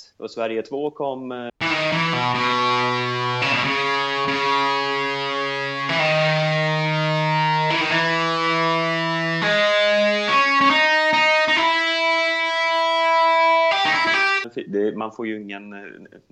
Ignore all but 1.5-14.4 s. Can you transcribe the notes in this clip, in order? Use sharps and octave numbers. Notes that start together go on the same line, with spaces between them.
E3
D#3
E3
B2
B2
C#3
B2
C#3
C#3
E3
D#3
E3
D#3
E3
G#3
C#4
C#4
D#4
D#4
D#4
E4
G4
D#4
E4
E4
G4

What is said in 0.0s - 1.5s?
Och Sverige 2 kom,